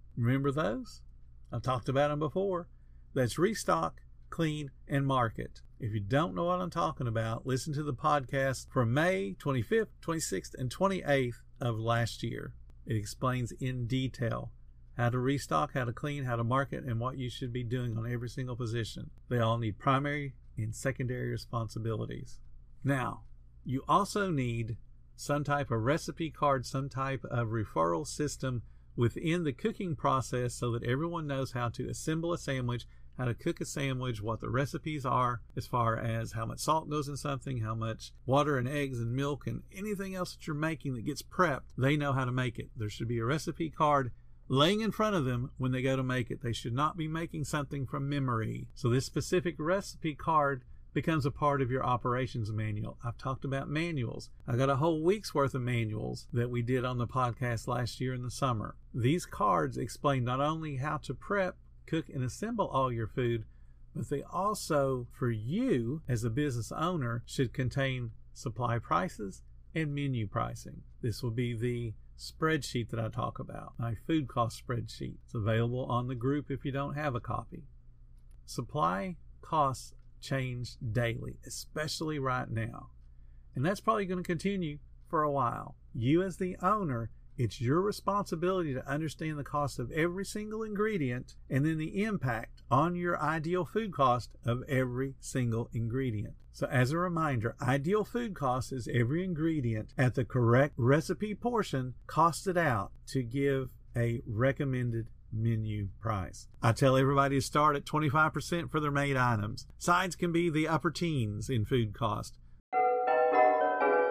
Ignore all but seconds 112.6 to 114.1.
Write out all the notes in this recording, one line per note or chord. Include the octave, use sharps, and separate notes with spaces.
A4 B4 F#5
B4 D#5 G5 A#5 C6
D4 G4 A#4 D#5 F#5 B5
C#5
F#4 G#4 B4 C#5 F5 G#5